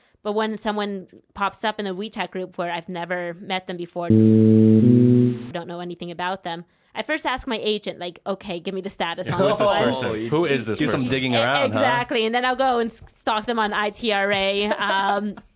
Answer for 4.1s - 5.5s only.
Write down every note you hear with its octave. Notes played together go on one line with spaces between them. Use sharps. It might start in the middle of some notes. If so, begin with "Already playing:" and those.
Already playing: A2
B2